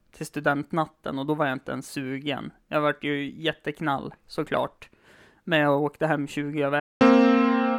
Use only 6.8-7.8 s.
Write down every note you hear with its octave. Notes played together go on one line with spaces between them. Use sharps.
A#3 C4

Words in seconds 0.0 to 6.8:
till studentnatten och då var jag inte ens sugen. Jag vart ju jätteknall såklart. Men jag åkte hem 20 över